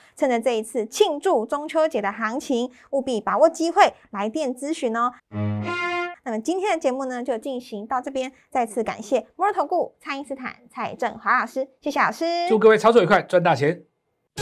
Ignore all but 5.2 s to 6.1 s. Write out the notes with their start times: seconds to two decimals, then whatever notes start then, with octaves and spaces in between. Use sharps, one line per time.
5.33 G#2
5.65 F4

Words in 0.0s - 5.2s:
趁着这一次庆祝中秋节的行情，务必把握机会来电咨询哦。